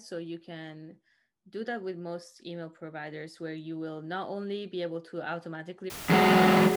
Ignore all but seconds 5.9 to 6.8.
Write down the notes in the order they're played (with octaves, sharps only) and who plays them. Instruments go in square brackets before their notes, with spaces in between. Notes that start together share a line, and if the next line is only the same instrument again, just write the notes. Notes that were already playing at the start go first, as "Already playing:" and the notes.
[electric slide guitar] E2 F#3 G#3 F#4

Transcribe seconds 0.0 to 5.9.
So you can do that with most email providers where you will not only be able to automatically